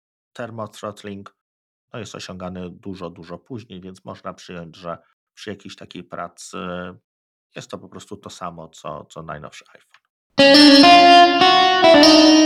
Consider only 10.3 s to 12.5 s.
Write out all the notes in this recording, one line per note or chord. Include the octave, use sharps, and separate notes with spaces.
C#4
D4
C#4
F4
F#4
E4
D4
D#4